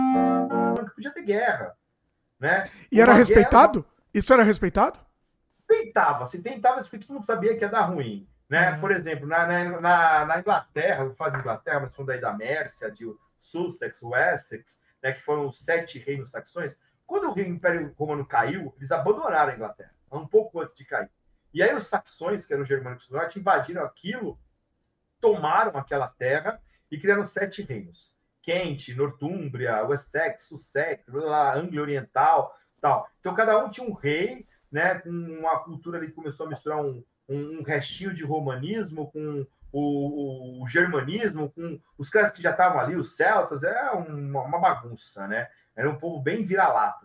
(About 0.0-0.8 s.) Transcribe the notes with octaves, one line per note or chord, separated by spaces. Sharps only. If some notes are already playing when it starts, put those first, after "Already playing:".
Already playing: C4
A#2 F#3 A#3
A#2 F#3 A#3 C#4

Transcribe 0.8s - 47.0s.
ano que podia ter guerra. Né? E era respeitado? Guerra... Isso era respeitado? Tentava, se tentava, porque todo mundo sabia que ia dar ruim. Né? Uhum. Por exemplo, na, na, na Inglaterra, eu falo de Inglaterra, mas falando daí da Mércia, de Sussex, Wessex, né, que foram os sete reinos saxões, quando o Império Romano caiu, eles abandonaram a Inglaterra, um pouco antes de cair. E aí os saxões, que eram os germânicos do norte, invadiram aquilo, tomaram aquela terra e criaram sete reinos. Kent, Nortúmbria, Wessex, Sussex, Anglia Oriental, tal. Então cada um tinha um rei, né, com uma cultura ali que começou a misturar um, um restinho de romanismo com o, o, germanismo, com os caras que já estavam ali, os celtas, era uma, uma, bagunça, né? Era um povo bem vira-lata,